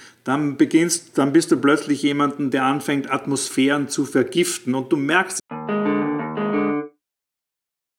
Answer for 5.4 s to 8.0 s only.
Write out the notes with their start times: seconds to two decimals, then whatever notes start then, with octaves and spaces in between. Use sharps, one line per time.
5.51 D#2
5.69 G#3
5.85 D3
6.02 D#2
6.19 D#2
6.37 G#3
6.53 D3